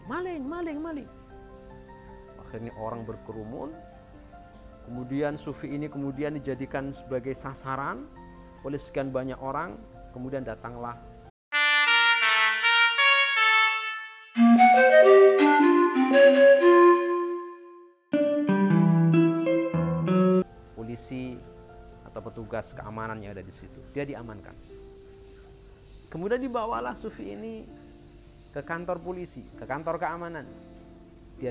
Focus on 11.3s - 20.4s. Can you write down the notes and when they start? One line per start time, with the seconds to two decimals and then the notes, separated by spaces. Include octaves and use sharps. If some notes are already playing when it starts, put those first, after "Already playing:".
11.53 D4
11.87 A#4
12.22 A3
12.63 A#4
12.98 C#5
13.37 A4
14.36 A#3
14.57 F#5
14.75 C5
14.91 D#5
15.04 G4
15.39 D4
15.62 F4
15.94 C4
16.12 C#5
16.34 C#5
16.60 F4
18.13 D4
18.49 G3
18.70 E3
19.14 E4
19.46 C5
19.74 E2
20.08 F#3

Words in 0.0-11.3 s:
Maling, maling, maling. Akhirnya orang berkerumun. Kemudian Sufi ini kemudian dijadikan sebagai sasaran oleh sekian banyak orang. Kemudian datanglah